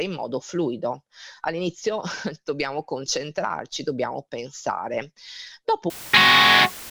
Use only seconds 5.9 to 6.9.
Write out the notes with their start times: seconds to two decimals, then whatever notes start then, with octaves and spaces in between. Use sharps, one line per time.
6.14 G#3 F#4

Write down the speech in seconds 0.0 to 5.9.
in modo fluido. All'inizio dobbiamo concentrarci, dobbiamo pensare. Dopo